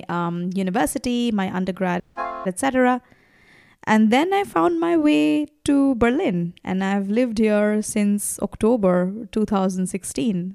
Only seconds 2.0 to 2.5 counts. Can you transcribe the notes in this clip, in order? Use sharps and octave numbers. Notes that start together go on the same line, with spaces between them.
A3 C4 F4 G#5
F5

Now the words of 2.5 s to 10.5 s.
etc. And then I found my way to Berlin, and I've lived here since October 2016.